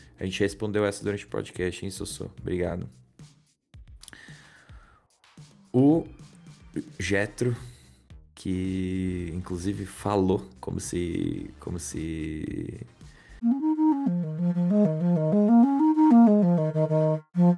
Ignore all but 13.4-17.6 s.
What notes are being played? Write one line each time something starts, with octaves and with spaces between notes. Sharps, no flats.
A#3
C#4
D#4
D#4
C#4
F3
D#3
F3
F3
G#3
D#3
F3
D#3
G#3
A#3
C#4
D#4
D#4
A#3
G#3
F3
D#3
D#3
D#3
F3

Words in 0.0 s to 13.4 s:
A gente respondeu essa durante o podcast, hein, Sossô? Obrigado. O Getro, que inclusive falou como se. como se.